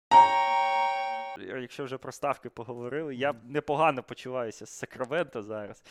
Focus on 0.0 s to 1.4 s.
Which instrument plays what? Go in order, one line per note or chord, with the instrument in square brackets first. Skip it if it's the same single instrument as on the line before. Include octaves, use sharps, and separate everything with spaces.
[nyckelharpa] C#5 G5 [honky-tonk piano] A#5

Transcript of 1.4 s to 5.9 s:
якщо вже про ставки поговорили, я непогано почуваюся з Сакраменто зараз.